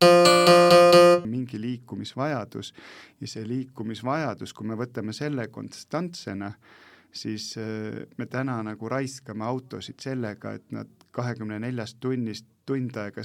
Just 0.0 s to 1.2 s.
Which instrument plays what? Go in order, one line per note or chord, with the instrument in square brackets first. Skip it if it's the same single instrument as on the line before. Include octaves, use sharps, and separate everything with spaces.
[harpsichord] F3
D4
F3
F3
F3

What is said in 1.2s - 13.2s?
on mingi liikumisvajadus. Ja see liikumisvajadus, kui me võtame selle konstantsena, siis äh, me täna nagu raiskame autosid sellega, et nad kahekümne neljast tunnist tund aega